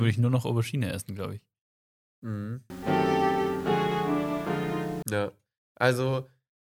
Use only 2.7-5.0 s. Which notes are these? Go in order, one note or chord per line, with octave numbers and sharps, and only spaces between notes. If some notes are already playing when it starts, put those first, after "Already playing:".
Already playing: F#2 F#3 C4
F#2 D#3 F#3 A3 C4 G4 A4
D3 F3 G#3 F#4 G#4
D4 E4
D3 F3 G#3 D#4 F4